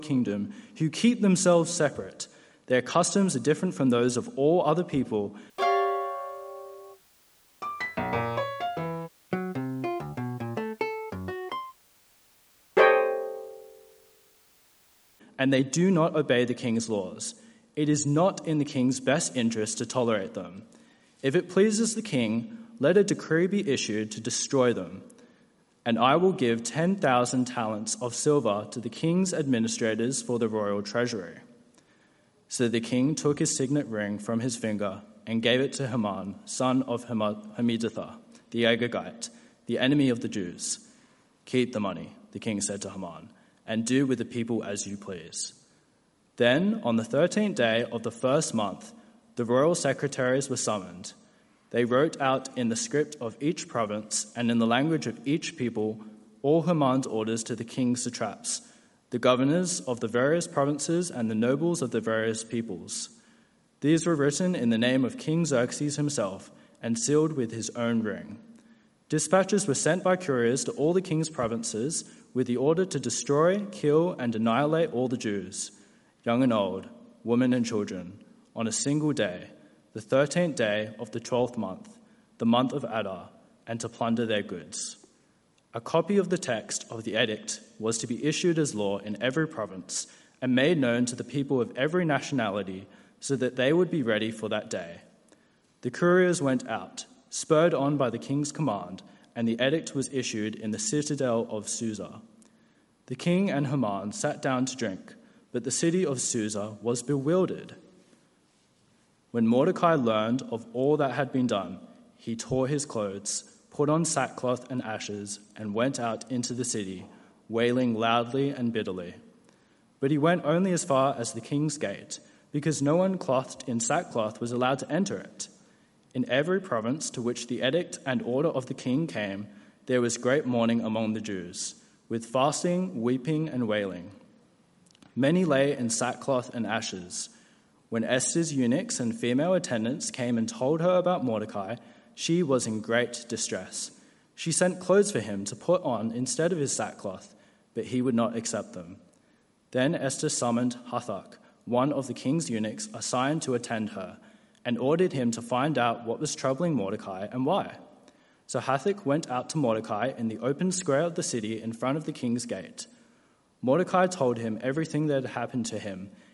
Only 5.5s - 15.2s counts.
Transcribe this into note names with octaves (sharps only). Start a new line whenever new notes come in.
G4 C#5 D5 F5
D6
B6
B1
A#2
C#5
F5
E3
F#3
C3
F4
D2
B2
A#2
A3
A4
F#2
F#4
C6
G4 A4 C5 C#5 D#5 G5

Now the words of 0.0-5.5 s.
kingdom who keep themselves separate. Their customs are different from those of all other people,